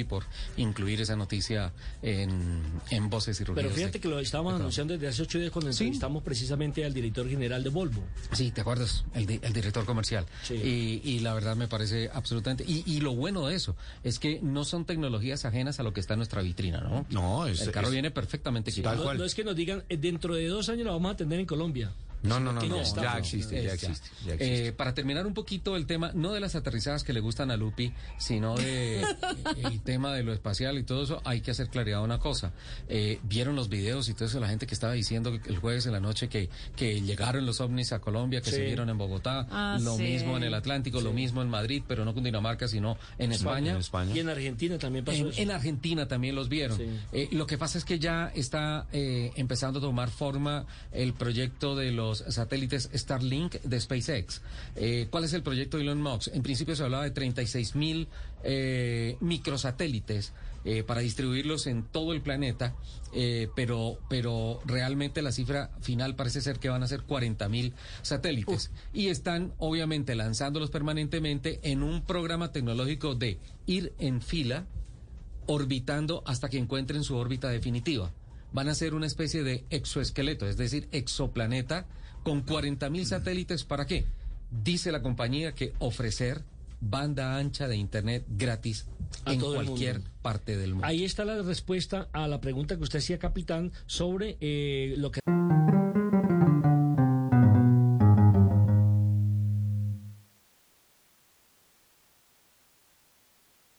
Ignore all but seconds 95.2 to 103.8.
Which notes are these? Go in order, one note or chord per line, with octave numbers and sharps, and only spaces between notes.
F3
D#3
G#3
G3
G#3
G3
G3
F3
D#3
D3
D3
C3
B2
G#2
B2
G#2
G#2
G2
G#2
G#2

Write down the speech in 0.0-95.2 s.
por incluir esa noticia en, en Voces y Rugidos. Pero fíjate de- que lo estábamos anunciando desde hace ocho días cuando entrevistamos precisamente al director general de Volvo. Sí, ¿te acuerdas? El, di- el director comercial. Sí. Y, y la verdad me parece absolutamente... Y, y lo bueno de eso es que no son tecnologías ajenas a lo que está en nuestra vitrina, ¿no? No, es- El carro es- viene perfectamente equipado. No, no es que nos digan, eh, dentro de dos años la vamos a atender en Colombia. No, no, no, no, ya está. ya existe, ya existe, ya existe. Eh, para terminar un poquito el tema, no de las aterrizadas que le gustan a Lupi, sino de el tema de lo espacial y todo eso, hay que hacer claridad una cosa. Eh, Vieron los videos y todo eso, la gente que estaba diciendo el jueves en la noche que, que llegaron los ovnis a Colombia, que Sí. se vieron en Bogotá, Ah, lo sí. mismo en el Atlántico, lo mismo en Madrid, pero no con Dinamarca, sino en España. En España. Y en Argentina también pasó En, eso. en Argentina también los vieron. Sí. Eh, lo que pasa es que ya está eh, empezando a tomar forma el proyecto de los satélites Starlink de SpaceX. Eh, ¿Cuál es el proyecto de Elon Musk? En principio se hablaba de 36 mil eh, microsatélites eh, para distribuirlos en todo el planeta, pero, pero realmente la cifra final parece ser que van a ser 40 mil satélites. Y están obviamente lanzándolos permanentemente en un programa tecnológico de ir en fila orbitando hasta que encuentren su órbita definitiva. Van a ser una especie de exoesqueleto, es decir, exoplaneta con 40 mil satélites. ¿Para qué? Dice la compañía que ofrecer banda ancha de Internet gratis A en cualquier parte del mundo. Ahí está la respuesta a la pregunta que usted hacía, capitán, sobre eh, lo que